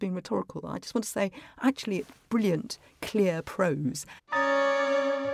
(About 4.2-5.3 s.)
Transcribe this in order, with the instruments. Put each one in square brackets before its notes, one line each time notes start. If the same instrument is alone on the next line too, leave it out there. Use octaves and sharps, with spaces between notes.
[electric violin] C#4 D5 [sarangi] C#5 [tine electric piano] A#5 D#6 A6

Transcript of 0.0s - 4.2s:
being rhetorical. I just want to say, actually, it's brilliant, clear prose.